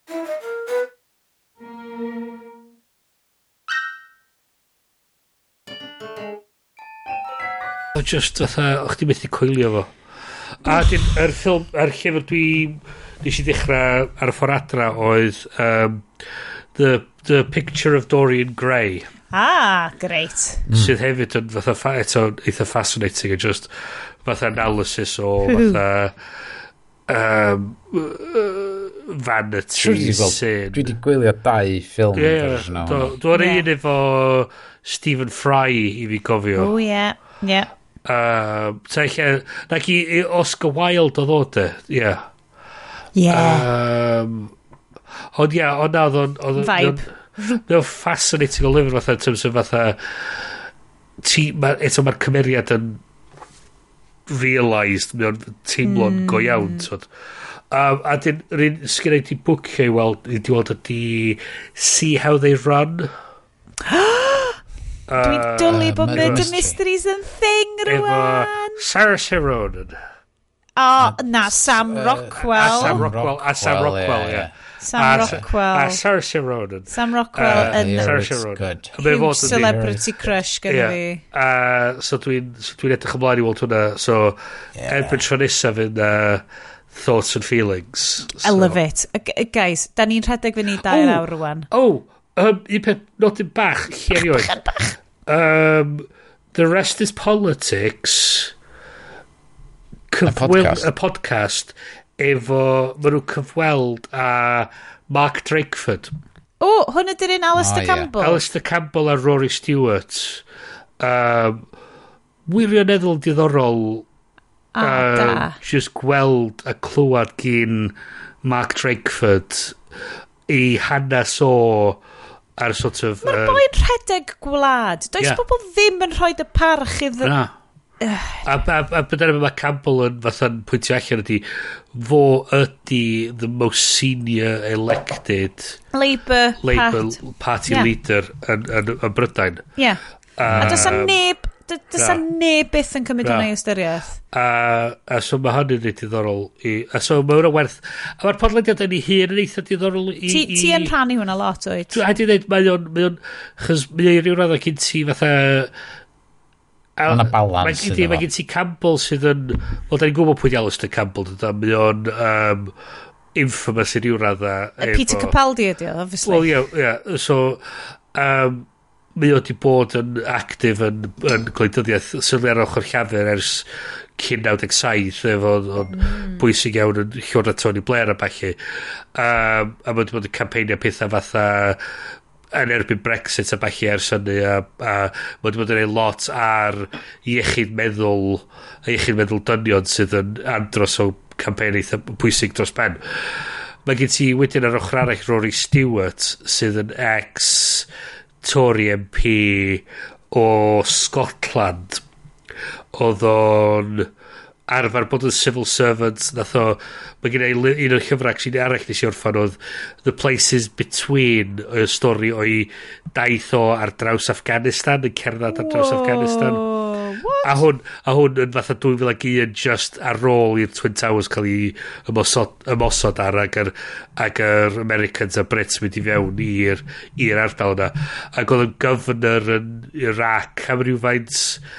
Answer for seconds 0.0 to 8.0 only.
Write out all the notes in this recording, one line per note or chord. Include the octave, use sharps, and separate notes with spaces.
E4
D#5
A#4
B4
A#3 A#4
E6 F#6 G6 A#6
D5
D4
A3
G#3
A5 D7
G5 D#7 E7
C5 A#5 E6
F#5 G#6 B6
D6 F#6 A#6
F#6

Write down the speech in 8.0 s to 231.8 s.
o just fatha o'ch di methu coelio fo. A dyn yr ffilm yr llyfr dwi nes i ddechrau ar y ffordd adra oedd um, the, the Picture of Dorian Gray. Ah, great. Mm. Sydd hefyd yn fatha fa, eto eitha fascinating yn just fatha analysis o fatha um, uh, vanity sin. Dwi wedi gwylio dau ffilm. Yeah, Dwi'n yeah. un efo Stephen Fry i fi gofio. O, ie. Ie. Um, ta eich, nac i Oscar Wilde o ddod e. Ie. Ie. Um, ond ie, ond na oedd o'n... Vibe. Mae'n fascinating o lyfr fatha, in terms of fatha, ti, ma, eto mae'r cymeriad yn realised, mae'n teimlo'n mm. go hmm. iawn, twyd. Um, a dyn, rhan sgennau ti bwcio i weld, i di weld ydi See How They Run. Dwi'n dwlu bod Murder Mysteries yn thing rwan. Efo Sarah Sironan. O, oh, na, Sam Rockwell. A Sam Rockwell, a Sam Rockwell, ie. Yeah, yeah. yeah. Sam Rockwell. A Saoirse Ronan. Sam Rockwell uh, yn... Saoirse Ronan. Huge celebrity crush gyda yeah. fi. A so dwi'n so dwi edrych ymlaen i weld hwnna. So, erbyn tro nesaf yn... Uh, thoughts and feelings. So. I love it. Guys, da ni'n rhedeg fyny dau oh, awr rwan. Oh, um, un peth, nodyn bach, lle erioed. Bach, Um, the rest is politics. Cyfwyl, y podcast. podcast efo, maen nhw'n cyfweld a Mark Drakeford. O, hwn ydy'r un Alistair oh, Campbell. Yeah. Alistair Campbell a Rory Stewart. Um, wirioneddol diddorol oh, uh, da. just gweld a clywed gyn Mark Drakeford i hanes o ar sort of... Mae'r um, boi'n rhedeg gwlad. Does yeah. bobl ddim yn rhoi dy parch iddyn... Na, a, a, a beth yna mae Campbell yn fatha'n pwyntio allan ydy fo ydy the most senior elected Labour, Labour part. party yeah. leader yn, yn, yn Brydain yeah. a, a does a neb does a neb byth yn cymryd hwnna i ystyriaeth a, a so mae hynny'n ei diddorol i, a so mae hwnna werth a mae'r podlediad yn ei hun yn eitha diddorol i, ti, i, ti yn rhannu hwnna lot oed a di dweud mae o'n mae o'n chys mae o'n rhyw radd o cyn ti fatha Mae yna balans. Mae gen ti, mae gen ti Campbell sydd yn... Wel, da ni'n gwybod pwy di Alistair Campbell, dyda. Mae o'n um, infamous i ryw radda. Peter Capaldi ydi o, obviously. Wel, ie, yeah, yeah. So, um, mae o di bod yn actif yn, yn gwleidyddiaeth sylwi ar ochr llafur ers cyn 97 efo o'n mm. bwysig iawn yn llwrna Tony Blair a falle um, a mae wedi bod yn campeinia pethau fatha yn erbyn Brexit a falle ers hynny a, a mae wedi bod yn ei lot ar iechyd meddwl a iechyd meddwl dynion sydd yn andros o campaign eitha pwysig dros ben. Mae gen ti wedyn ar ochr arall Rory Stewart sydd yn ex Tory MP o Scotland. Oedd o'n arfer bod yn civil servant nath o mae gen i un o'r llyfrau sy'n arall nes i orffan oedd The Places Between y stori o'i daith o ar draws Afghanistan yn cerdded ar draws Afghanistan. A hwn, a hwn yn fatha 2001 just ar ôl i'r Twin Towers cael ei ymosod, ymosod ar ag yr, ag yr Americans a Brits mynd i fewn i'r ardal yna. Ac oedd yn gyfnod yn Iraq am rhywfaint